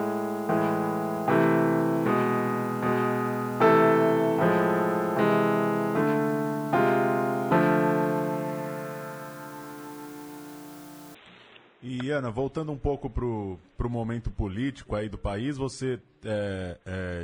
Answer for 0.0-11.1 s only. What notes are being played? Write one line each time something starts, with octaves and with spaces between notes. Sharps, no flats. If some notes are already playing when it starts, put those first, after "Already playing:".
Already playing: A2 G#3
A2 E3 G#3
C3 E3 A3
B2 G#3
B2 G#3
C3 E3 A3 A4
A2 F3 G#3
C3 E3 G#3
D3 A3
C3 G#3 F4
D3 F3 A3